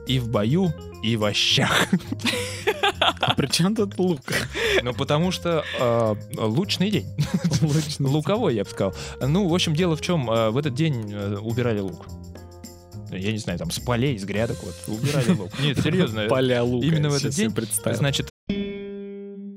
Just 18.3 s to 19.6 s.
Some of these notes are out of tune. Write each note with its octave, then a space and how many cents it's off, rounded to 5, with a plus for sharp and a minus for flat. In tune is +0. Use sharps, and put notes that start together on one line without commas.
G3 +35